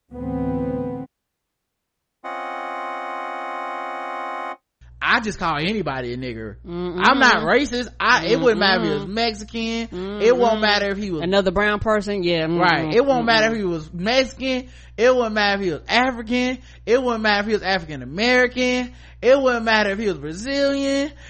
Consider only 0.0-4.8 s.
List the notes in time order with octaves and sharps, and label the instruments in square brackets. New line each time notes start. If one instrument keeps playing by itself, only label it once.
[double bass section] D2 A2 E3 B3 C4
[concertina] C4 C#4 F4 D#5 F#5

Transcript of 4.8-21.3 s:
I just call anybody a nigger. I'm not racist. I, it wouldn't matter if he was Mexican. It won't matter if he was Another brown person, yeah. Right. It won't matter if he was Mexican. It wouldn't matter if he was African. It wouldn't matter if he was African American. It wouldn't matter if he was Brazilian.